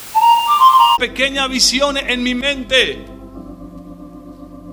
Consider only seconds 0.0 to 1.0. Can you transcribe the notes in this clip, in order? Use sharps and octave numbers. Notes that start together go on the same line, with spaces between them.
A5
A#5
D6
C6
C6
A#5